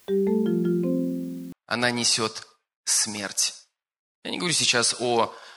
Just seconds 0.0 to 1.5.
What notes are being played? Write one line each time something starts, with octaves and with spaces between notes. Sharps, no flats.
G3 G4
A3 A4
F3 F4
F3 F4
C4 C5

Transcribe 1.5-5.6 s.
она несет смерть. Я не говорю сейчас о